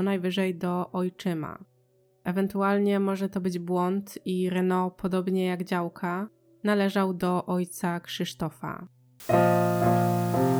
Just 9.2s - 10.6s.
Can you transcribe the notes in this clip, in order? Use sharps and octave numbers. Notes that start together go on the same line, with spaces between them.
A#2 F3 D#5
A#2 F3
C3 F3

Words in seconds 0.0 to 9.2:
najwyżej do ojczyma. Ewentualnie może to być błąd i Renault, podobnie jak działka, należał do ojca Krzysztofa.